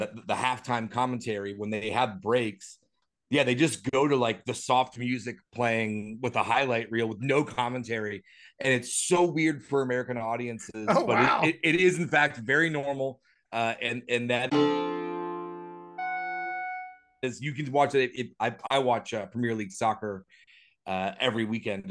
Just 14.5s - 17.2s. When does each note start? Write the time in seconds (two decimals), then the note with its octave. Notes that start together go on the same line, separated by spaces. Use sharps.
14.52 F3 C4 D4 F4 A4
15.99 F#5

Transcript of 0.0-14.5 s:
the, the halftime commentary when they have breaks. Yeah, they just go to like the soft music playing with a highlight reel with no commentary, and it's so weird for American audiences. Oh, but wow. it, it, it is in fact very normal uh, and and that